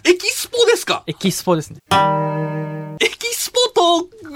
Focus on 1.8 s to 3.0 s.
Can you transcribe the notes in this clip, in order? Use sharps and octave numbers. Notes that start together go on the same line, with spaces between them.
D#3 G3